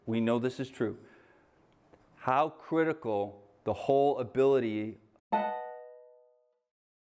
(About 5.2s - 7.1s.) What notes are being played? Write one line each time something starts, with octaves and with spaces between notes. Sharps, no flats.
B4 D#5 F#5 A5